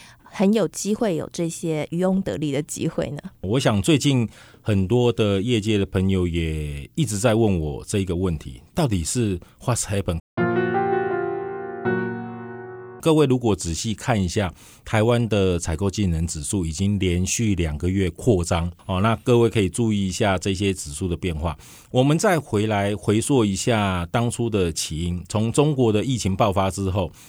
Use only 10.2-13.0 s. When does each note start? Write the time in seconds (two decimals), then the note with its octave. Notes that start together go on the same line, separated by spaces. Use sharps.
10.37 A#2 F3 F4
10.56 F#4
10.74 G4
10.92 F#4
11.11 F4
11.85 A#2 F#3 F#4